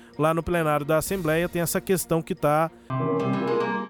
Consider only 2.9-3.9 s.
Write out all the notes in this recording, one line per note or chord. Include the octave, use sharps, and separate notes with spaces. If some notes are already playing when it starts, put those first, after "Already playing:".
Already playing: C3
E3 A#3 C#4
C3 G3
E3
A#3 F4
G#3
G3 A#3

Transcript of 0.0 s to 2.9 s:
lá no plenário da Assembleia. Tem essa questão que está